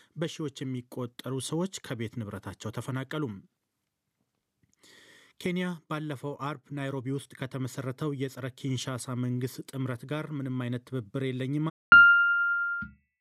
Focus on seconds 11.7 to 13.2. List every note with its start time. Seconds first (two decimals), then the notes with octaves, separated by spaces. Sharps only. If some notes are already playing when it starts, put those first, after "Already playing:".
11.92 F6